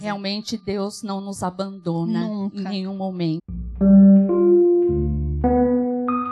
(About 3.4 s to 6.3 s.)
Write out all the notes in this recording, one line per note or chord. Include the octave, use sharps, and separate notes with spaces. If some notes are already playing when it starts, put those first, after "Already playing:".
A#1
G3
F4
D2
B3
D#6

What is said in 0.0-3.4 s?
Realmente Deus não nos abandona Nunca. em nenhum momento.